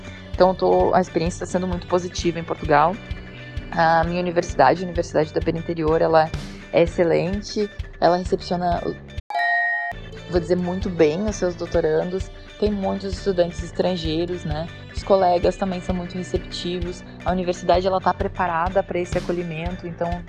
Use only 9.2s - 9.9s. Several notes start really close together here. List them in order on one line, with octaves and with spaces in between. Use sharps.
G#5 F5 A#6